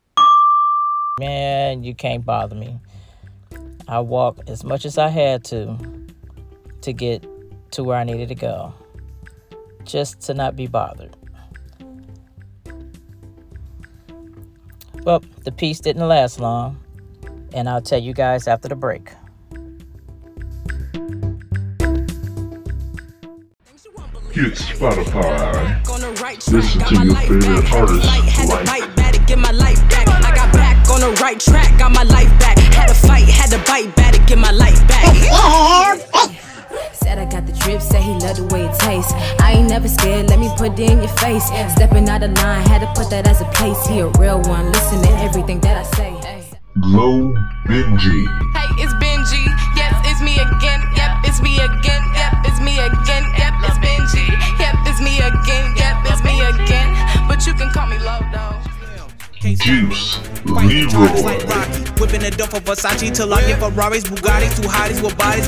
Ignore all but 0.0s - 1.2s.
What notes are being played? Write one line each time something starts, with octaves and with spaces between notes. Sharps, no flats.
D6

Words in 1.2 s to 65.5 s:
Yeah, you can't bother me. I walked as much as I had to to get to where I needed to go, just to not be bothered. Well, the peace didn't last long, and I'll tell you guys after the break. Hit Spotify. Listen to your favorite artist. Like. Get my life back. I got back on the right track. Got my life back. Had to fight, had to bite back to get my life back. Oh, oh, oh, said I got the drip, said he loved the way it tastes. I ain't never scared, let me put it in your face. Stepping out of line, had to put that as a place. He a real one, listen to everything that I say. Glow Benji. Hey, it's Juice, Leroy. Whipping the dope for Versace till I get Ferraris, Bugattis, two hotties with bodies.